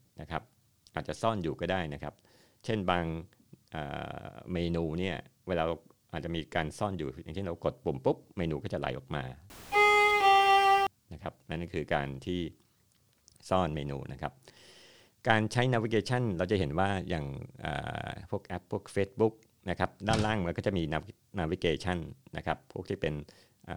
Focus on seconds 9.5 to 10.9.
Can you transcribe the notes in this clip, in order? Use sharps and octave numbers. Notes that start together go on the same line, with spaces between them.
G#4
G4